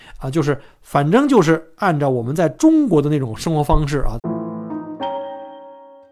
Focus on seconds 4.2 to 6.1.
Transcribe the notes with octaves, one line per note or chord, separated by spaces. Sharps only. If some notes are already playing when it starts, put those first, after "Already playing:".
A2 E3 F3
D#4
C#4 G5 A#5 G7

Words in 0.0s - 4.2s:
啊，就是反正就是按照我们在中国的那种生活方式啊。